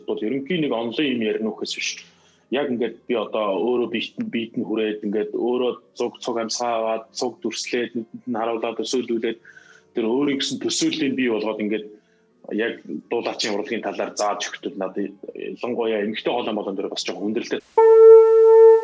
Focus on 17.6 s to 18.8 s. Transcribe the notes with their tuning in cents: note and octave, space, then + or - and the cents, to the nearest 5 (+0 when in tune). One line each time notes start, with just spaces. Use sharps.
A4 +30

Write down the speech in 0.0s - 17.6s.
бол ерөнхийн нэг онлайн юм ярина үхээс биш. Яг ингээд би одоо өөрөө биет нь биет нь хүрээд ингээд өөрөө цуг цуг амсгаагаад цуг дүрслээд нүдэнд нь харуулад өсөөлүүлээд тэр өөрийн гэсэн төсөөллийн бий болгоод ингээд яг дуулаачийн урлагийн талаар зааж өгтөл надад ялангуяа эмгтэй хоолой молон дээр бас жоохон хүндрэлтэй